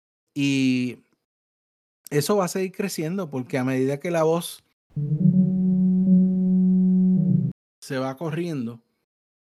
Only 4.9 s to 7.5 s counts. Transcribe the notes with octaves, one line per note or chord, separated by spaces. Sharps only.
D3
D#3
F#3
F#3
F#3
D#3
C3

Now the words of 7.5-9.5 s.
se va corriendo,